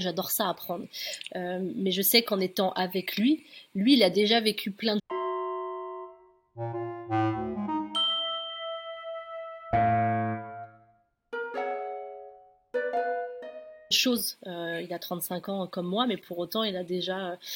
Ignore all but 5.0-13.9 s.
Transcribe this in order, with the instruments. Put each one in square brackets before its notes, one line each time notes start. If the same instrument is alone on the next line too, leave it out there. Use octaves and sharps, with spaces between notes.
[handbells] F#4 E5 A#5 C6
[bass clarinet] A#2
F4
A2
D2
G#3
D#4
[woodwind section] E5 [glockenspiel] E6 G7
[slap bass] A2 [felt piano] F5
[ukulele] A#4
G#4 C#5 E5 F#5
B4 D5
B4 F5
D#5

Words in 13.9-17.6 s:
choses. Euh, il a 35 ans comme moi, mais pour autant, il a déjà